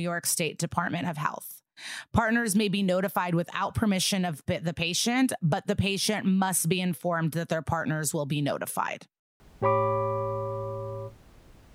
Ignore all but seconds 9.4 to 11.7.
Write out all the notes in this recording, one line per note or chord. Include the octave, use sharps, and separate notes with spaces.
A2 G4 C#5 B5 D6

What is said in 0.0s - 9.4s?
York State Department of Health. Partners may be notified without permission of the patient, but the patient must be informed that their partners will be notified.